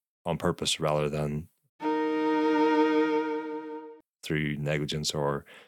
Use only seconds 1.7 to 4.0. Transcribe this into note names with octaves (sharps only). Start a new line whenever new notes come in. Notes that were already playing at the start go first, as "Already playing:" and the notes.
D#4 A#4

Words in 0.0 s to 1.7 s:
on purpose rather than